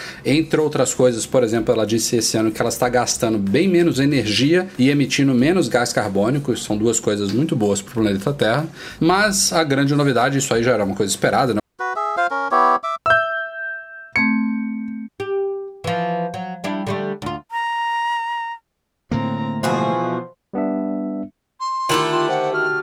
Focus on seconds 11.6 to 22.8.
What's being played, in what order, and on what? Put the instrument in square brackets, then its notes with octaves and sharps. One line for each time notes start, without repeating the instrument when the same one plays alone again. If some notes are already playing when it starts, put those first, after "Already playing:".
[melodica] F#4 B4
G#4 E5
F4 C5 F5
C#4 A#4
B3 E4 G4 C#5
E5 D6
[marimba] E5 [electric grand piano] E6 G6
[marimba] A3 C4 G#6 [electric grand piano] C#7
[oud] G4
E3 F3
F#3
G3 D4 E4
D3 G3 A3
D2 F4
[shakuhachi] A#5
[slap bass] A2 D3 A#3 [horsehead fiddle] C4 A#5
[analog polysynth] B2 E3 F3 [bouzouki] F4 F#4 G#4 [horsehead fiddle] C5
[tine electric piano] G3 B3 D4 E5
[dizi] C6
[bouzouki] D3 A3 G4 [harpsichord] D#3 E4 A5 [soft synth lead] F4
[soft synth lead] F4 [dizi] C6
[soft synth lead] C5 [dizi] F#5
[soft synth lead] F#4 [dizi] F6